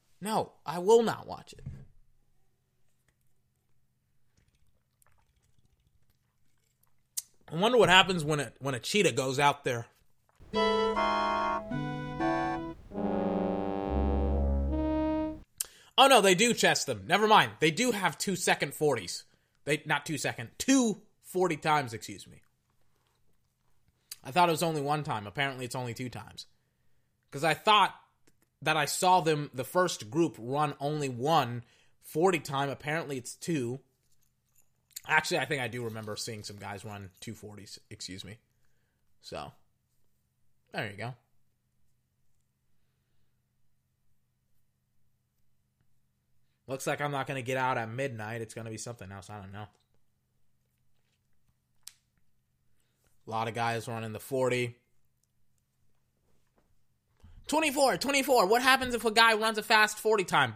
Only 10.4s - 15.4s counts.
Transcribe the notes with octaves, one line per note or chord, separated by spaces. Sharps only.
G#3 A4 B4 E5 B5
D#4 F4 F#4 E5 G#5 C6
D3 B3 B4 F#5
E4 C#5 F#5 G5 A5
G2 F#3 G#3
C#2
D#4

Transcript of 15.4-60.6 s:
Oh no, they do chest them. Never mind. They do have two second forties. They not two second, two 40 times, excuse me. I thought it was only one time. Apparently it's only two times. Because I thought that I saw them the first group run only one 40 time. Apparently it's two. Actually, I think I do remember seeing some guys run 240s, excuse me. So, there you go. Looks like I'm not going to get out at midnight. It's going to be something else. I don't know. A lot of guys running the 40. 24, 24. What happens if a guy runs a fast 40 time?